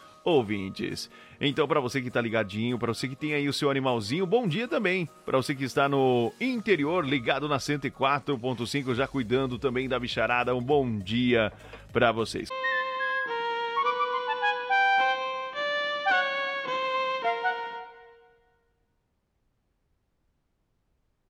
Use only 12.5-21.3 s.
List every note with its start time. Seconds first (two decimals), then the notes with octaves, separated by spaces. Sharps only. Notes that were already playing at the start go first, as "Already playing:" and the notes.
Already playing: C5
12.64 A#6
12.72 A6
13.00 G#6
13.28 A#4
13.76 C#6
13.84 B4 D6
13.99 D6
14.13 C6
14.27 A5
14.41 G#5
14.70 G5
14.98 C5
15.54 D5
16.06 G5
16.11 C#5 F#5
16.67 C5
17.24 A#4 F5
17.44 F#5